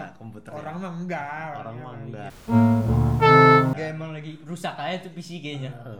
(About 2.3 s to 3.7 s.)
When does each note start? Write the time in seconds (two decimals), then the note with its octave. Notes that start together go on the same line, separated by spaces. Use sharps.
2.49 A2 A#3
2.83 D2 A#2
3.21 C3 D#3 A4